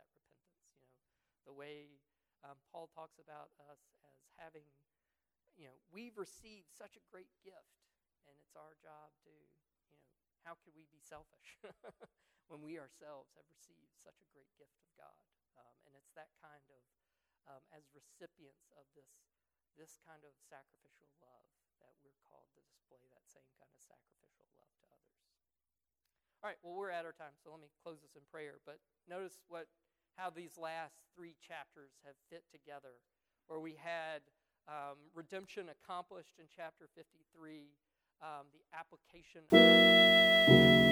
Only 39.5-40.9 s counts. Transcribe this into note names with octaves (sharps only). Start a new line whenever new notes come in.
F#3 A#3 E4 B4 E5
D#2 C#3 F#3 A#3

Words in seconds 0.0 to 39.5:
that repentance. You know, the way um, Paul talks about us as having you know, we've received such a great gift, and it's our job to, you know, how could we be selfish when we ourselves have received such a great gift of God? Um, and it's that kind of, um, as recipients of this, this kind of sacrificial love that we're called to display that same kind of sacrificial love to others. All right, well, we're at our time, so let me close this in prayer. But notice what, how these last three chapters have fit together, where we had um, redemption accomplished in chapter 53, um, the application